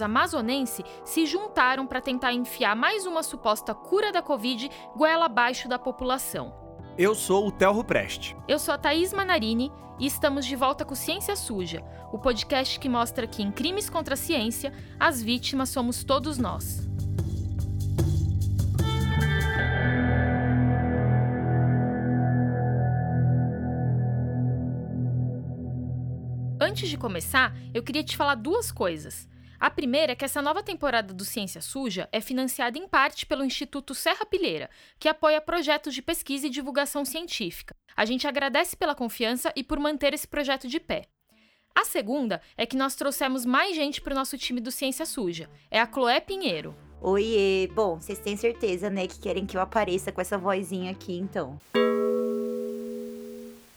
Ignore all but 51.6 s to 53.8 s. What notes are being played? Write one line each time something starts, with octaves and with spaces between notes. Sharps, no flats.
A#3 G#4 B4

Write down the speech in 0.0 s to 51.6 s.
amazonense se juntaram para tentar enfiar mais uma suposta cura da Covid goela abaixo da população. Eu sou o Telro Preste. Eu sou a Thaís Manarini e estamos de volta com Ciência Suja, o podcast que mostra que em crimes contra a ciência, as vítimas somos todos nós. Antes de começar, eu queria te falar duas coisas. A primeira é que essa nova temporada do Ciência Suja é financiada em parte pelo Instituto Serra Pilheira, que apoia projetos de pesquisa e divulgação científica. A gente agradece pela confiança e por manter esse projeto de pé. A segunda é que nós trouxemos mais gente para o nosso time do Ciência Suja. É a Chloé Pinheiro. Oiê! Bom, vocês têm certeza, né, que querem que eu apareça com essa vozinha aqui, então?